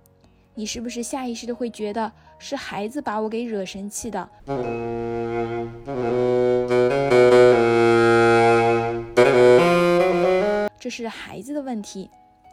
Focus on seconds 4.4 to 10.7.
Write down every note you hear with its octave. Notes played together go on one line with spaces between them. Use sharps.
C#3
B2
A#2
C#3
B2
A#2
B2
B2
C#3
B2
B2
A#2
B2
C#3
B2
F3
F#3
F3
F#3
G#3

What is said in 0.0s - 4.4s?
你是不是下意识的会觉得是孩子把我给惹生气的？